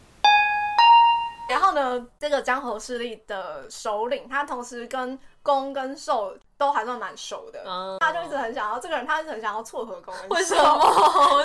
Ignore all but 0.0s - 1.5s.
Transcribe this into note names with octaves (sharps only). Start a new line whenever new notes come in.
G#5
A#5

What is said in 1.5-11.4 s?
然后呢，这个江湖势力的首领，他同时跟攻跟受都还算蛮熟的，嗯、他就一直很想要这个人，他一直很想要撮合攻跟受， 为什么？